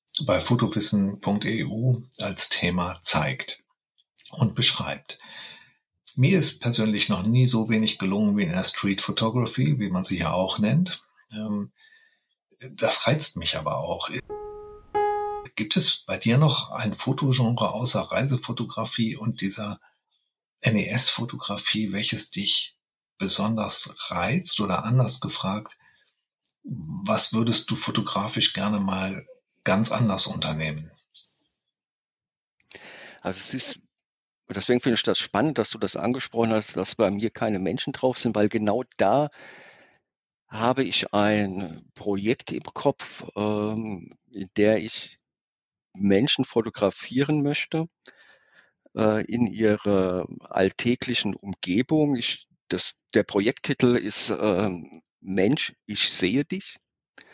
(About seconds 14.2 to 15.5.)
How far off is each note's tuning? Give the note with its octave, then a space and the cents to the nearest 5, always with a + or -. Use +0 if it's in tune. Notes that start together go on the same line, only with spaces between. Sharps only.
G#4 +10
G#4 -5